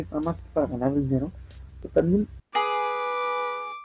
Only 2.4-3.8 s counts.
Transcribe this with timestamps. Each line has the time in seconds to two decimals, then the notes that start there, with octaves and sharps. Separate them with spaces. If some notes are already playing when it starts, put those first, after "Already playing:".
2.55 G#4 B4 D6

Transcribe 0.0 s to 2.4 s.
nada más es para ganar dinero. Pero también